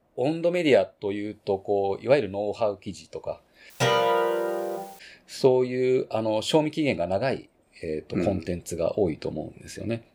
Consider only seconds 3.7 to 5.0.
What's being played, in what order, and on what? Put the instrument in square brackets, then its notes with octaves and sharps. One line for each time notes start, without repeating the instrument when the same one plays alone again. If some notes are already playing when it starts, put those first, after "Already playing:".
[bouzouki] F3 G3 A#4 B4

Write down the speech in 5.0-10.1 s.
そういう、あの、賞味期限が長い、えっ、と、うんコンテンツが多いと思うんですよね。